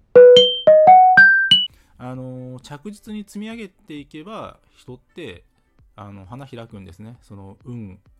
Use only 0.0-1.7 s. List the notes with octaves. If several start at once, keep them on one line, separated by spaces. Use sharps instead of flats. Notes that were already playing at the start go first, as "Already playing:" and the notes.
B4
G7
D#5
F#5
G6
F#7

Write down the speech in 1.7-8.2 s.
あのー着実に積み上げていけば人って、あの、花開くんですね。その運